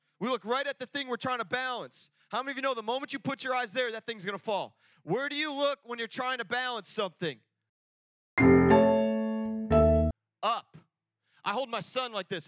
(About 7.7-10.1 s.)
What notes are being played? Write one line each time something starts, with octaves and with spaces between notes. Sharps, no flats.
F1 C3 C7
A3 C#5 A5
D#2 A4 E5